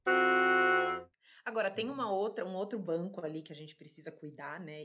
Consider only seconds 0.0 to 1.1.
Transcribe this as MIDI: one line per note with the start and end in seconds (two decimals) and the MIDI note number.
0.05 0.98 41
0.05 0.98 60
0.05 0.98 66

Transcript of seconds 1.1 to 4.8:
Agora, tem uma outra, um outro banco ali que a gente precisa cuidar, né?